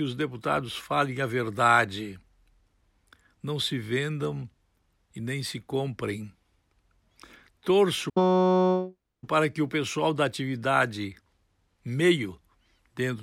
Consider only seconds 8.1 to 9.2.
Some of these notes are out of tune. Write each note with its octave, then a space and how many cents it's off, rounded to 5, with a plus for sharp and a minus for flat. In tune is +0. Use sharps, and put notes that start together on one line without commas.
F#3 -10